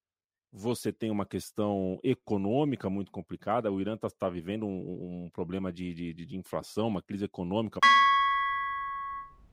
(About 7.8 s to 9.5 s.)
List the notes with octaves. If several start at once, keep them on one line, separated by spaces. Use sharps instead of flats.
C#6 G#6 B6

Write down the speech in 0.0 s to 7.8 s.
você tem uma questão econômica muito complicada. O Irã está tá vivendo um, um problema de, de, de inflação, uma crise econômica